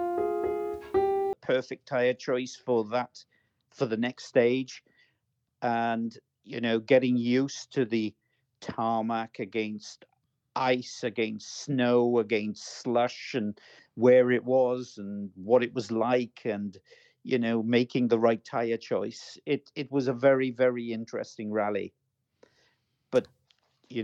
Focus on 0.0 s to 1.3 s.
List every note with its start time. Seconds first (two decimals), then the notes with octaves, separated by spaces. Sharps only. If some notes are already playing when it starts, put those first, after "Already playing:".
Already playing: F4
0.18 G#4
0.44 G#4
0.94 G4